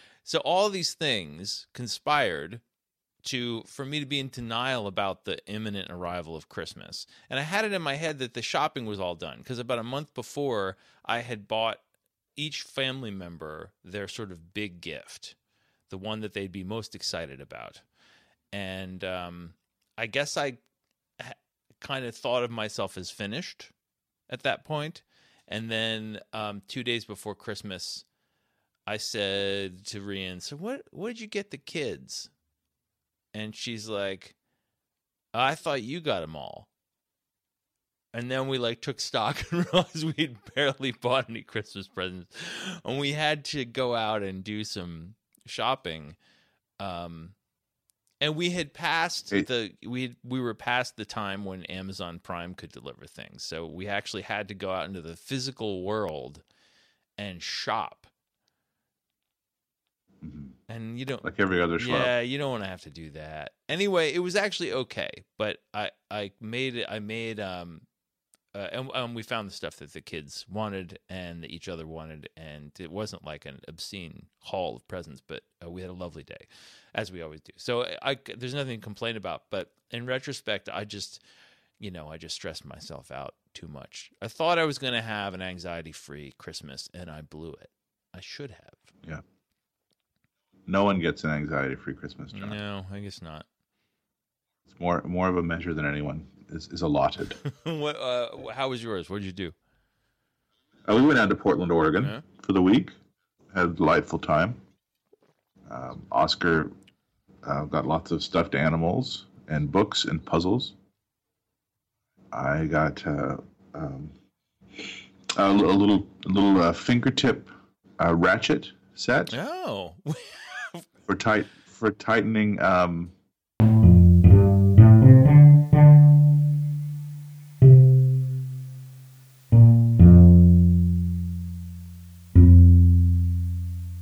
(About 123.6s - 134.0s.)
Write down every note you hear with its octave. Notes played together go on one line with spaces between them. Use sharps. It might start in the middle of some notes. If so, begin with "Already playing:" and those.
Already playing: A2
F2
F2
G2
A2
C3
D3
D3
C3
A#2
F2
F2